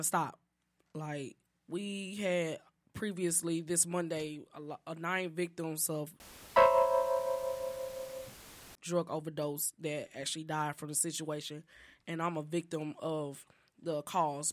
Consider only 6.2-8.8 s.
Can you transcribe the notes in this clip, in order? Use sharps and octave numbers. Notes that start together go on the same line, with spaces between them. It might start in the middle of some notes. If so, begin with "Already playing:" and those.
C5 C#5 E5 A#5 B5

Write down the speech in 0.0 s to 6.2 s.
stop? Like we had previously this Monday, a, a uh, nine victims of